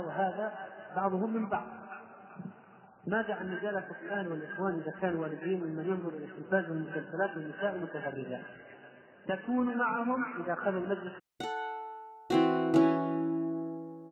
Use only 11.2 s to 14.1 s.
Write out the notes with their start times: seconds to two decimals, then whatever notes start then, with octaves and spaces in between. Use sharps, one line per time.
11.40 A4 F#5
12.30 E3 C4 F#4
12.74 E3 C#4